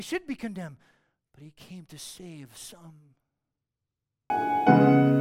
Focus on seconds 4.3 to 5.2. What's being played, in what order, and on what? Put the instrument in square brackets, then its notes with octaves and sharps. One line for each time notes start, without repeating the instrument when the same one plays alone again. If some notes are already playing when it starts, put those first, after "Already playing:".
Already playing: [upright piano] F#5 G#5
C#3 G#3 B3 F#5